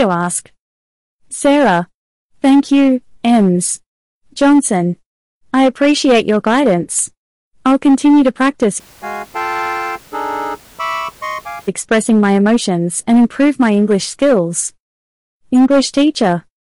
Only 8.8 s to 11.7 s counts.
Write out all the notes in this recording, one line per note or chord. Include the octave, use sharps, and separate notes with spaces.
G#3 F#4 F5 G#5
F4 A4 F5 G5 A5
D4 D#4 G#4 A4
E5 B5 C#6 D6 E6
D#5 C6 C#6
F5 G#5 D6